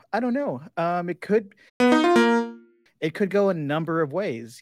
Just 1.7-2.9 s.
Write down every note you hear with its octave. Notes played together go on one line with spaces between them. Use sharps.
B3
D#4
F4
A#3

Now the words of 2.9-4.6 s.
it could go a number of ways.